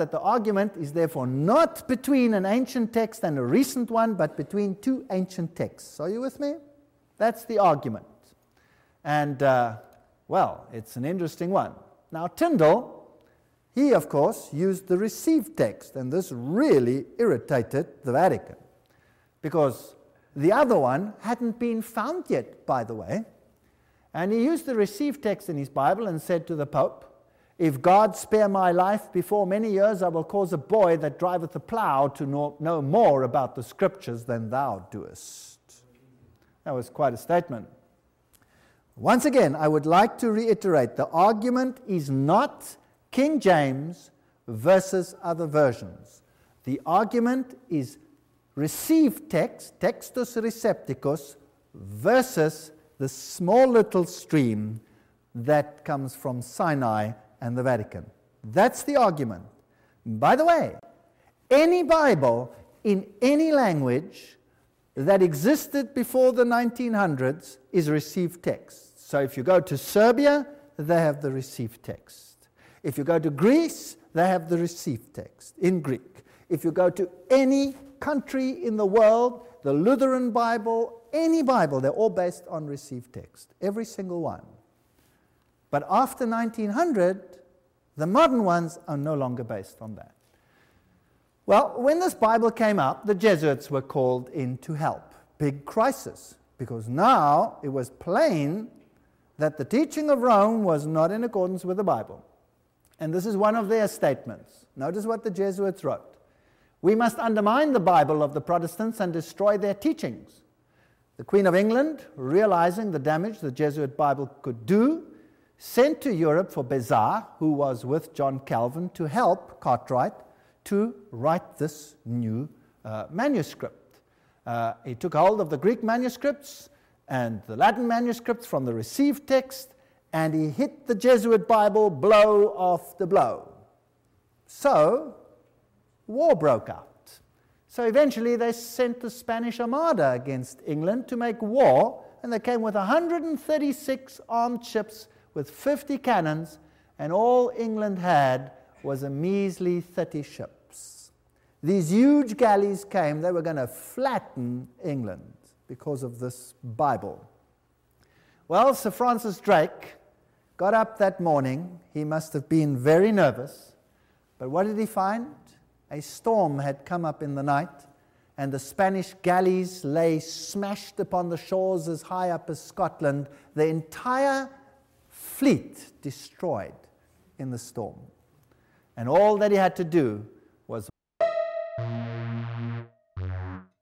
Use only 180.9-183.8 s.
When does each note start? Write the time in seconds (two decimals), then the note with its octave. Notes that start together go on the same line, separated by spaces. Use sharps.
181.21 D#5 E5
181.78 A#2
183.17 F#2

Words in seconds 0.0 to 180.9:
that the argument is therefore not between an ancient text and a recent one, but between two ancient texts. Are you with me? That's the argument. And, uh, well, it's an interesting one. Now, Tyndale, he, of course, used the received text, and this really irritated the Vatican because the other one hadn't been found yet, by the way. And he used the received text in his Bible and said to the Pope, If God spare my life before many years, I will cause a boy that driveth a plough to know, more about the scriptures than thou doest. That was quite a statement. Once again, I would like to reiterate the argument is not King James versus other versions. The argument is received text, textus recepticus, versus the small little stream that comes from Sinai and the Vatican. That's the argument. By the way, any Bible in any language that existed before the 1900s is received text. So if you go to Serbia, they have the received text. If you go to Greece, they have the received text in Greek. If you go to any country in the world, the Lutheran Bible, any Bible, they're all based on received text, every single one. But after 1900, the modern ones are no longer based on that. Well, when this Bible came up, the Jesuits were called in to help. Big crisis, because now it was plain that the teaching of Rome was not in accordance with the Bible. And this is one of their statements. Notice what the Jesuits wrote. We must undermine the Bible of the Protestants and destroy their teachings. The Queen of England, realizing the damage the Jesuit Bible could do, sent to Europe for Beza, who was with John Calvin, to help Cartwright to write this new uh, manuscript. Uh, he took hold of the Greek manuscripts and the Latin manuscripts from the received text and he hit the Jesuit Bible blow the blow. So, war broke out. So eventually they sent the Spanish Armada against England to make war, and they came with 136 armed ships with 50 cannons, and all England had was a measly 30 ships. These huge galleys came, they were going to flatten England because of this Bible. Well, Sir Francis Drake got up that morning. He must have been very nervous. But what did he find? A storm had come up in the night, and the Spanish galleys lay smashed upon the shores as high up as Scotland, the entire fleet destroyed in the storm. And all that he had to do was